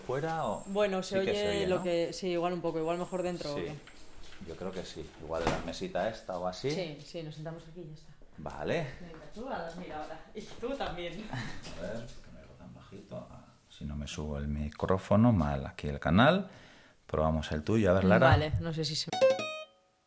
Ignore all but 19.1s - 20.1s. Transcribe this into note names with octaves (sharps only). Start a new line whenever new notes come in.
F#5
C5
F#5
D#5